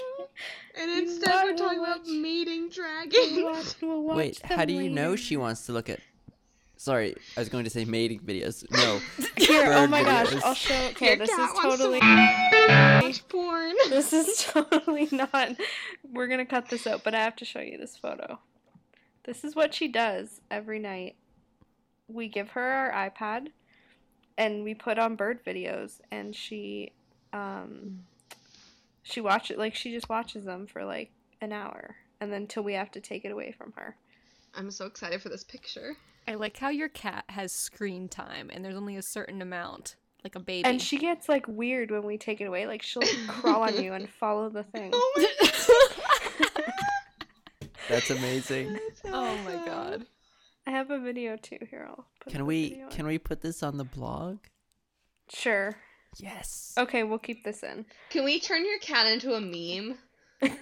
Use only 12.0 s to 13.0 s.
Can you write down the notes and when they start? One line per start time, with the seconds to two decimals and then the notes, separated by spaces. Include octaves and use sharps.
12.01 A2
12.18 F#5
12.52 A4
12.68 C#2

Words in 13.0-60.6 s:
to watch porn. This is totally not. We're gonna cut this out, but I have to show you this photo. This is what she does every night. We give her our iPad, and we put on bird videos, and she, um, she watches it like she just watches them for like an hour, and then till we have to take it away from her. I'm so excited for this picture. I like how your cat has screen time and there's only a certain amount, like a baby. And she gets like weird when we take it away. Like she'll crawl on you and follow the thing. Oh that's amazing. oh my god. I have a video too. Here, I'll put Can we? video Can we put this on the blog? Sure. Yes. Okay, we'll keep this in. Can we turn your cat into a meme?